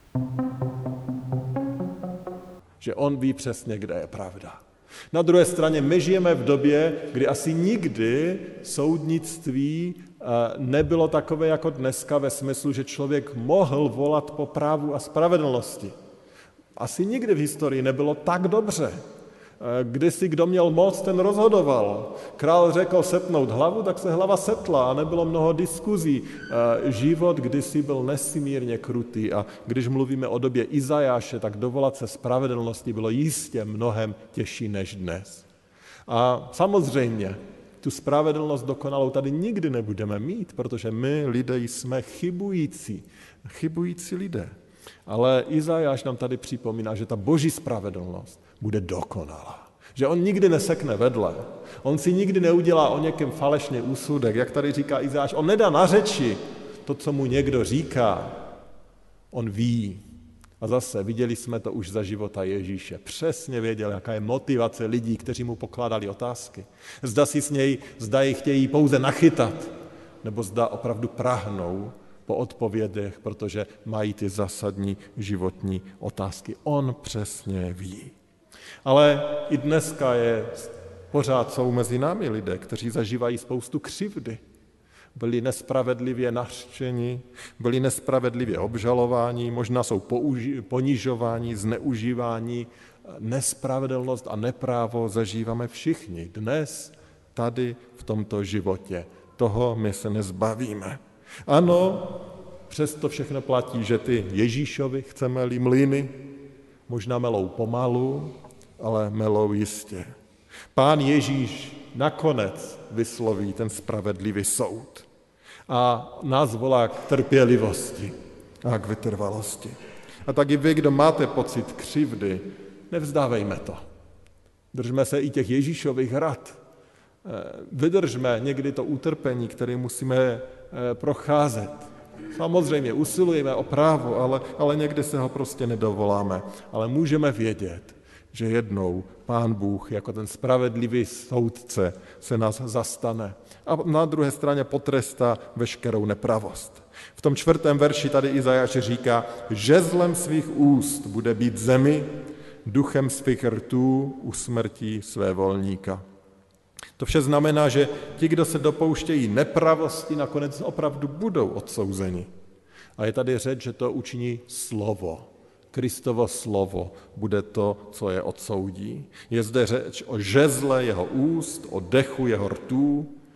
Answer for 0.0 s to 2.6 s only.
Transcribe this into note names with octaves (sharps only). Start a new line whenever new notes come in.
C3
C4
C3
C3
C3
C3
C#4
F#3
F#3
F#3